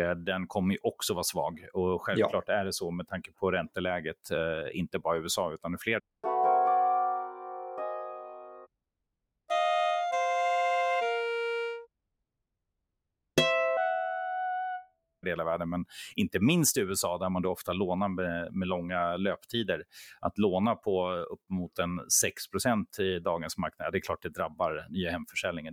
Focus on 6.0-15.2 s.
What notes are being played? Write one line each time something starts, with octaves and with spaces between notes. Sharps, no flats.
A3 F#4 B4 B5
C4 A#4 C#5
D5 F#5
D#5 G#5
D#5 F5
C5 F5
A#4
C5 E5
F#5